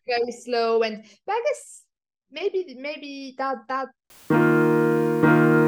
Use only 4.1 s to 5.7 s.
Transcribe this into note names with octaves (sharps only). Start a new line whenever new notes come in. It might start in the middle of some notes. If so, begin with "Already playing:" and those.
D#3 A#3 F4
D#3 A#3 F4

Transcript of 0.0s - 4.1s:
very slow. And but I guess maybe maybe that that